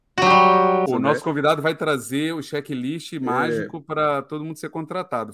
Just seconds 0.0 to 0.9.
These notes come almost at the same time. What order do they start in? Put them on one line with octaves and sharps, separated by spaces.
F#4 F#3 G4 G3